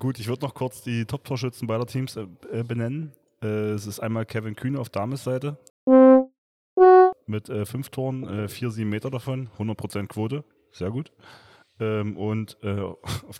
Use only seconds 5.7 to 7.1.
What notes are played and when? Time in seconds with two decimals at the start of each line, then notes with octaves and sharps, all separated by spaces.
5.88 C4
6.79 F#4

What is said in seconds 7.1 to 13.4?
mit äh, fünf Toren, äh, vier, sieben Meter davon, 100% Quote, sehr gut. Ähm, und äh, auf